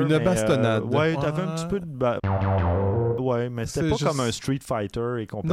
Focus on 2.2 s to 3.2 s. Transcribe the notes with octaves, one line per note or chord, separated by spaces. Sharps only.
G2
G2
F2
G2
A#2